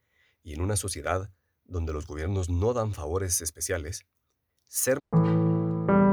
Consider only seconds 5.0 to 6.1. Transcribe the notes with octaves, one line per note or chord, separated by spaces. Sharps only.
A2 E3
G3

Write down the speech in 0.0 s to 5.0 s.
y en una sociedad donde los gobiernos no dan favores especiales, ser